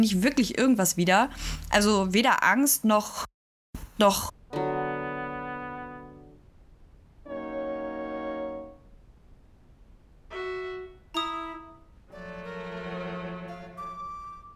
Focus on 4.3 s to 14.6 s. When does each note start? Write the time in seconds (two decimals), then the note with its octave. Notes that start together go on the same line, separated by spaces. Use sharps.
4.53 D3 F#3 B3
7.26 F#3 A#3 C#4 D#4 C#5
10.31 F#4 E5
11.14 E4 A#5 D#6
12.12 F3 F#3 A3 D5
12.44 A#4
13.48 F5
13.78 D6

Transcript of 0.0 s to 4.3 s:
nicht wirklich irgendwas wieder. Also weder Angst noch, noch